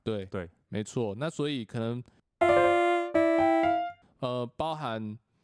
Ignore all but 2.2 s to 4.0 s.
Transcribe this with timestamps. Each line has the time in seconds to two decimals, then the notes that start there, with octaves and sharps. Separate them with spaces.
2.41 F4 E5
2.49 D5
2.57 C5
2.64 D5
3.14 E4 D5
3.38 G5
3.63 F5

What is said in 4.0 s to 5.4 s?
呃包含